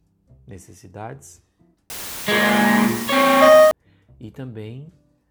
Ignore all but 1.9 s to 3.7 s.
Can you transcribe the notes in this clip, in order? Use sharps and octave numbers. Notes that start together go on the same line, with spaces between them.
A#2 G#3
C4 C#5
D#5